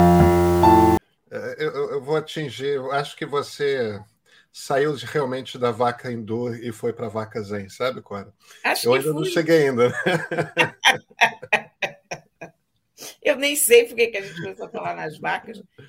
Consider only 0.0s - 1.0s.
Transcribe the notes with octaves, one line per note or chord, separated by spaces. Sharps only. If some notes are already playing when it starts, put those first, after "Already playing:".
Already playing: F2 F5
F2
A2 A5